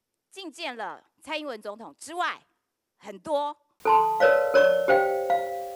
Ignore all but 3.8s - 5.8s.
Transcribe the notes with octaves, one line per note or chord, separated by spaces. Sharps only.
A4 A5 C6
A#4 B4 C#5 D5 F5
A#4 C#5 D5 C#6
G4 C5 F5 G5
F5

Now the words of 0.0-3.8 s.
觐见了蔡英文总统之外，很多